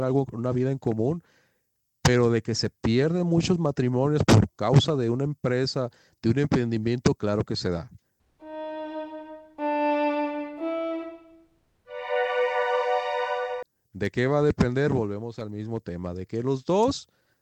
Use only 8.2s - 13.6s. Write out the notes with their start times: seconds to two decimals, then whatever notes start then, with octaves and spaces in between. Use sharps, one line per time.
8.44 D#4
9.60 D4
10.59 E4
11.84 B4 D5 F#5 A#5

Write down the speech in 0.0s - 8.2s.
algo, una vida en común, pero de que se pierden muchos matrimonios por causa de una empresa, de un emprendimiento, claro que se da.